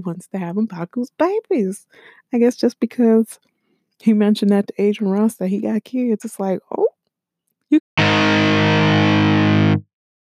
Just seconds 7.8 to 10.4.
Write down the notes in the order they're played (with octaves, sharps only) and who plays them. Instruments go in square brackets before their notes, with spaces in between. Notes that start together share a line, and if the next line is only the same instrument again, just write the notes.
[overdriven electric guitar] G#2 D#3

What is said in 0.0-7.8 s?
wants to have Mbaku's babies. I guess just because he mentioned that to Adrian Ross that he got kids, it's like, oh, you